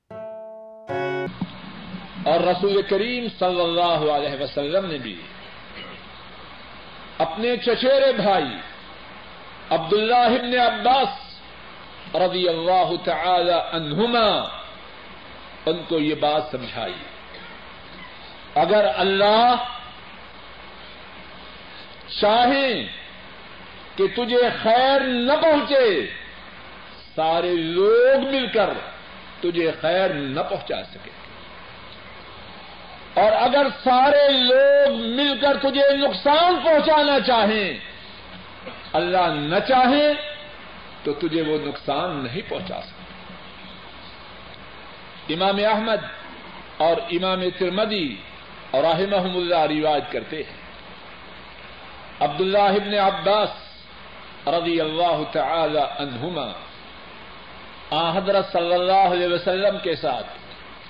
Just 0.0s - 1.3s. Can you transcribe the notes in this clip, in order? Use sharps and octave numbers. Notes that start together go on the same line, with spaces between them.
A3
C#3 F#4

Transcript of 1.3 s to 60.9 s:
اور رسول کریم صلی اللہ علیہ وسلم نے بھی اپنے چچیرے بھائی عبداللہ ابن عباس رضی اللہ تعالی عنہما، ان کو یہ بات سمجھائی۔ اگر اللہ چاہیں کہ تجھے خیر نہ پہنچے، سارے لوگ مل کر تجھے خیر نہ پہنچا سکے۔ اور اگر سارے لوگ مل کر تجھے نقصان پہنچانا چاہیں، اللہ نہ چاہے، تو تجھے وہ نقصان نہیں پہنچا سکتے امام احمد اور امام ترمدی اور رحمہم اللہ روایت کرتے ہیں۔ عبداللہ ابن عباس رضی اللہ تعالی عنہما آ حضرت صلی اللہ علیہ وسلم کے ساتھ